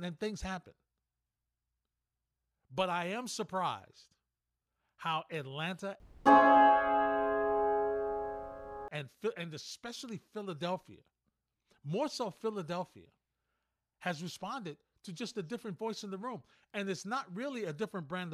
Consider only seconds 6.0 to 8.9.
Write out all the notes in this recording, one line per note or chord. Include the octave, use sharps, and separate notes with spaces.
C#4 G#4 C5 E5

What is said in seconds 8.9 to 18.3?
and, and especially Philadelphia, more so Philadelphia, has responded to just a different voice in the room. And it's not really a different brand